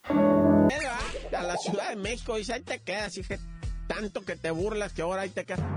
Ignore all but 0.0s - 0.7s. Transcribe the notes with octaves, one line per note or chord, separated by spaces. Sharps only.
E3 G#3 D4 C#5
F#2
E3 G#3 D4